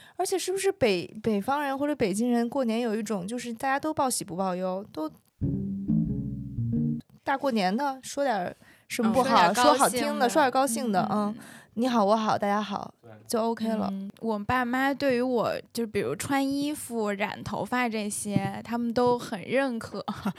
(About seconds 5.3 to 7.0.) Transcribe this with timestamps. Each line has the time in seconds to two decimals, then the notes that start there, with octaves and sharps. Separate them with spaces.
5.41 G2 C#3 E3 F3
5.54 G3
5.88 E3 A3 D4
6.05 B1 C#3 G#3
6.58 A#2
6.73 D3 A#3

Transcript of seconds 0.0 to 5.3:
而且是不是北北方人或者北京人过年有一种就是大家都报喜不报忧，都